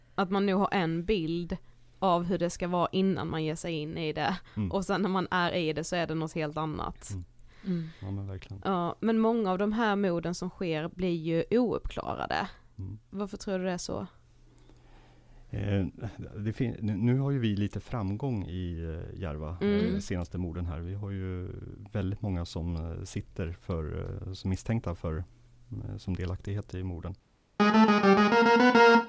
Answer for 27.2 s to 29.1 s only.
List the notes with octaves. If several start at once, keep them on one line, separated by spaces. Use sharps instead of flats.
G#3
A3
G#3
G3
G#3
A#3
A#3
B3
A#3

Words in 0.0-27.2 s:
att man nog har en bild av hur det ska vara innan man ger sig in i det. Mm. Och sen när man är i det så är det något helt annat. Mm. Mm. Ja men verkligen. Ja, men många av de här morden som sker blir ju ouppklarade. Mm. Varför tror du det är så? Eh, nu har ju vi lite framgång i eh, Järva, mm. eh, senaste morden här. Vi har ju väldigt många som sitter för, som misstänkta för som delaktighet i morden.